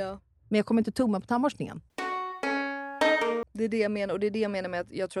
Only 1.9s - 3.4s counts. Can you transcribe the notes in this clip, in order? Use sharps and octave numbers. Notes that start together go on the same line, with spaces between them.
F#4
C#4
D#4
A#3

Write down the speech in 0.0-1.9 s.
Ja. Men jag kommer inte tumma på tandborstningen.